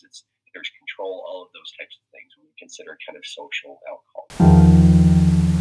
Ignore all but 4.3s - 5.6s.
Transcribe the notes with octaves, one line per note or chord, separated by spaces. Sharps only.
E2 D#3 F3